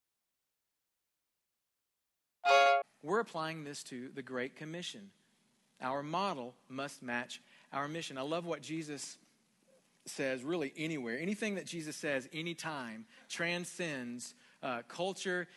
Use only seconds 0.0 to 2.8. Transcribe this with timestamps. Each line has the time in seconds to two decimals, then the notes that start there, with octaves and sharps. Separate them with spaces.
2.45 G#4 C#5 F5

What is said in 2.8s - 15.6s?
We're applying this to the Great Commission. Our model must match our mission. I love what Jesus says, really, anywhere. Anything that Jesus says, anytime, transcends uh, culture.